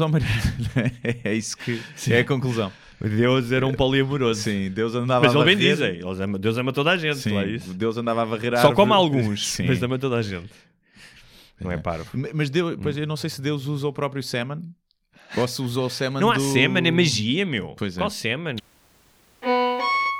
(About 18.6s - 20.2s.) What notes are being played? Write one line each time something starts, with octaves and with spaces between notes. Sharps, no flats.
B3
C#6